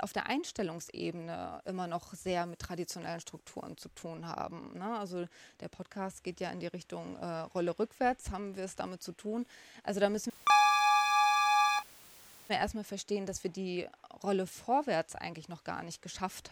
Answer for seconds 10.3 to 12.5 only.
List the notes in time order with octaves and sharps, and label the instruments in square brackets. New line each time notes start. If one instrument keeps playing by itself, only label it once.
[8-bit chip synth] G#5 D6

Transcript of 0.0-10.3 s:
auf der Einstellungsebene immer noch sehr mit traditionellen Strukturen zu tun haben. Ne? Also der Podcast geht ja in die Richtung äh, Rolle rückwärts, haben wir es damit zu tun. Also da müssen